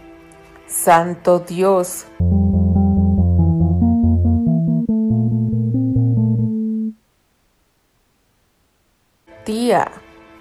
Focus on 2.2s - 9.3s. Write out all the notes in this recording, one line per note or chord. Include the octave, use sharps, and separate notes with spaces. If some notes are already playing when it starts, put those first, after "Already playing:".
Already playing: F2
G3
F2
G3
F2
F2
E3
F2
A#3
F2
A#3
E3
A#3
A3
A#2
A3
A#2
C4
A#2
A3
A3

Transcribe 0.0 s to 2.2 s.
Santo Dios,